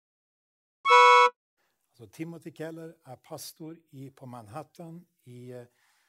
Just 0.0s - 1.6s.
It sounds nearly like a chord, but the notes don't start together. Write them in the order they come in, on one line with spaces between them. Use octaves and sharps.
C#6 E6 B4